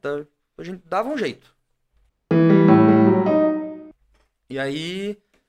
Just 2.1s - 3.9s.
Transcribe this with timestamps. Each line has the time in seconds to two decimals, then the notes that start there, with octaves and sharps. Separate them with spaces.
2.31 E3
2.50 G3
2.68 A2
2.88 G3
3.07 F#3
3.26 D#4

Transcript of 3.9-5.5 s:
E aí,